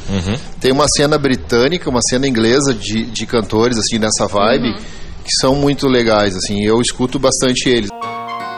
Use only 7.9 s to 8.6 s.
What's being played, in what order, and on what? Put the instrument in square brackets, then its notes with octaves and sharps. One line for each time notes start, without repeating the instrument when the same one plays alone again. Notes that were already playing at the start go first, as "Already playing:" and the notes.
Already playing: [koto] A#3
[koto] A#2 [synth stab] C#6
[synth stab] C6
[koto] F#4